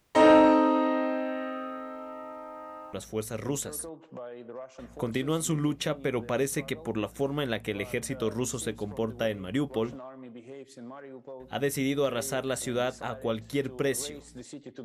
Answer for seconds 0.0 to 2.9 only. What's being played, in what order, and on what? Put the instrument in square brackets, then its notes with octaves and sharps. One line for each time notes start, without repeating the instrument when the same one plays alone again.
[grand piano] C4 D#4 A4 D#5 A#5